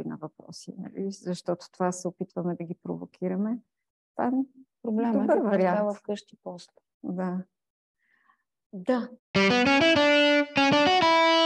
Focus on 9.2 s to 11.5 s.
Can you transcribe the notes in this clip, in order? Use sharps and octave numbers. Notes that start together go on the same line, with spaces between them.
G3
B3
C#4
E4
D4
C#4
D4
F#4
E4